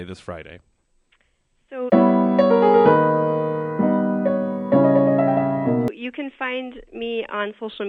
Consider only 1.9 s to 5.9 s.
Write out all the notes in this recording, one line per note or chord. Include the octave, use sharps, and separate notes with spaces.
G3 B3 E4 C#5
C#5
A#4
G#4
A#4
D#3 A#3 D#4 B4
G3 B3 D#4
C#5
C#3 G3 C#4 E4 C#5
D#5
C#5
D#5
E5
G5
E5
B2 A#3 D#4